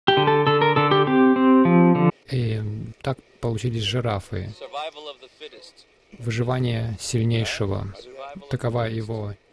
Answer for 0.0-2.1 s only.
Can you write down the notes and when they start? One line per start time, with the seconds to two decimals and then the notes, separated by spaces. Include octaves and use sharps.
0.08 G4
0.17 D3
0.27 A4
0.47 D3 A4
0.62 A#4
0.76 D3 A4
0.91 G4
1.07 C4 G4
1.36 C4
1.65 F3
1.95 D3